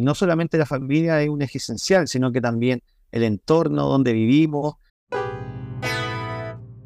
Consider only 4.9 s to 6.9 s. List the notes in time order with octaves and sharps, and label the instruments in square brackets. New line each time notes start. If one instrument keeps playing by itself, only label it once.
[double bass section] A#1 G#2 C3 [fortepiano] G4 G#4 B4
[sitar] B3 E4 A4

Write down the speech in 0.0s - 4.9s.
no solamente la familia es un eje esencial, sino que también el entorno donde vivimos,